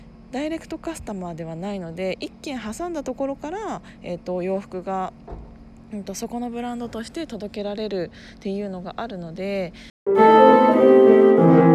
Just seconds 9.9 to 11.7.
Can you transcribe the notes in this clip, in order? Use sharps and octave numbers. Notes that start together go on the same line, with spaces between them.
G3
A3 A4
D#4
C4
B3
D#4
C4 G4
A3
E3 C4
D#3
E3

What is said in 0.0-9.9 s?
ダイレクトカスタマーではないので1件挟んだところから、えーと、洋服が うんとそこのブランドとして届けられるっていうのがあるので